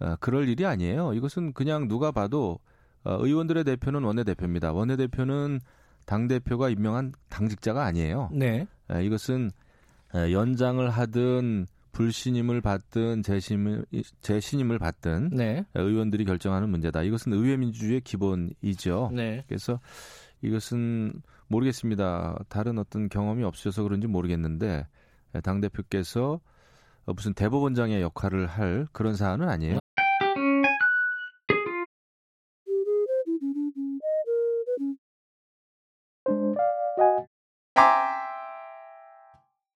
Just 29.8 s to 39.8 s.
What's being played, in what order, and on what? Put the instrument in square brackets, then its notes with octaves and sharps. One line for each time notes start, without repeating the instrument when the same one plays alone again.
[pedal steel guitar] G5
G4
C#4
G#5
F#6
G#4
F4
[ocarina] G4
G#4
C5
E4
C#4
D4
C#4
D#5
A#4
B4
C#4
[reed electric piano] G#3 D4 C5
D5 F5
F#4 D#5 F#5 G#5
[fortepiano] E5 G5 G#5 A#5 C6 D6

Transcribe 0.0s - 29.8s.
어, 그럴 일이 아니에요. 이것은 그냥 누가 봐도 어, 의원들의 대표는 원내 대표입니다. 원내 대표는 당 대표가 임명한 당직자가 아니에요. 네. 어, 이것은 어, 연장을 하든 불신임을 받든 재심을 재신임을 받든 네. 의원들이 결정하는 문제다. 이것은 의회 민주주의의 기본이죠. 네. 그래서 이것은 모르겠습니다. 다른 어떤 경험이 없어서 그런지 모르겠는데 당 대표께서 무슨 대법원장의 역할을 할 그런 사안은 아니에요.